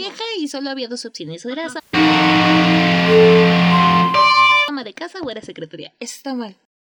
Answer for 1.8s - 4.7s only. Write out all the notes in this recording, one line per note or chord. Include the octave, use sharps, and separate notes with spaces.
F2 D#4 F#4
A4
C6
D5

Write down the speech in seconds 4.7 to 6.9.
ama de casa o eras secretaria. Está mal.